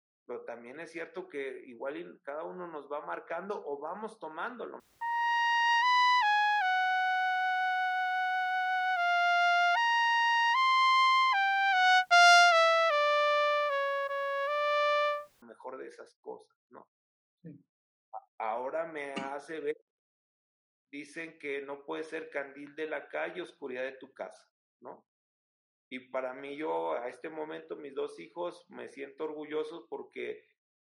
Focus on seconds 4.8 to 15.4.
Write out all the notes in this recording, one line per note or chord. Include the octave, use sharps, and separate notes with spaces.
A#5
B5
G#5
F#5
F5
A#5
C6
G5
F#5
F5
E5
D5
C#5
C#5
D5